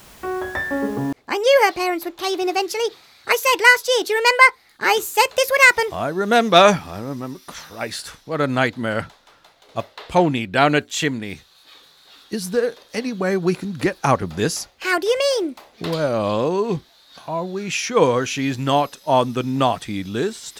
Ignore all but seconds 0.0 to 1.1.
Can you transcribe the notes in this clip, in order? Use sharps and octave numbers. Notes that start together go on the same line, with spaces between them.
F#4
G#6
A6
C#4
G#3
C#3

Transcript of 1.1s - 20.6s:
I knew her parents would cave in eventually. I said last year, do you remember? I said this would happen. I remember. I remember. Christ, what a nightmare. A pony down a chimney. Is there any way we can get out of this? How do you mean? Well, are we sure she's not on the naughty list?